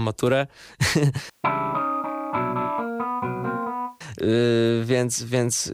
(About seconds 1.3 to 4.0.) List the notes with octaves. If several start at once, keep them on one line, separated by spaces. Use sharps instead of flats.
C#2 C#3 E3 G3 D4 E4
C#4 D#4
C#4 D#4
C2 B2 F#3 D4 E4
D4 E4
A#3
B3
C2 B2 F#3 B3
A#3 C4
B3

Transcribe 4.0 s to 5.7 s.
więc, więc,